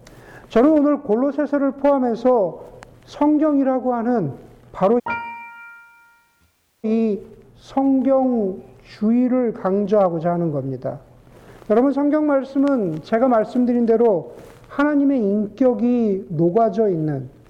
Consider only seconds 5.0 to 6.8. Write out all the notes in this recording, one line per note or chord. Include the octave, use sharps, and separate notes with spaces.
A#5 F6 D7